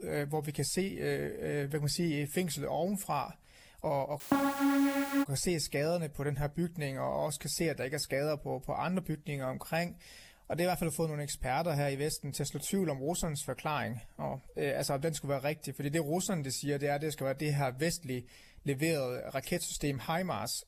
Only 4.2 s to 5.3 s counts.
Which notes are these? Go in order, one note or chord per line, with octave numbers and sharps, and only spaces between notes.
C#4